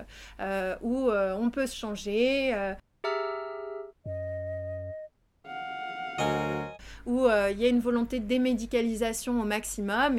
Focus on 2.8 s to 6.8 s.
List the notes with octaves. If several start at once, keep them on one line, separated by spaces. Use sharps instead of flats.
G4 G#4 E5 A#5 E6 F6
F#2 D#5
F5 F#5
D2 F#3 A#4 C5 D#5 G#5